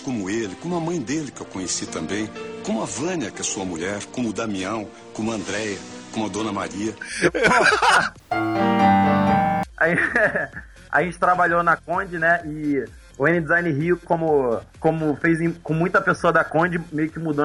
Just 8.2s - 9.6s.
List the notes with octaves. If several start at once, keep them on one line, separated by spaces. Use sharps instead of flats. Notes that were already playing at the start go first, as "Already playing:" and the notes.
A2 F5
G3 A#3 G5
G2 G5
D3 A3 D4
F1 G5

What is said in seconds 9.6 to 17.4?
A gente trabalhou na Conde, né? E o N-Design Rio, como, como fez em- com muita pessoa da Conde, meio que mudou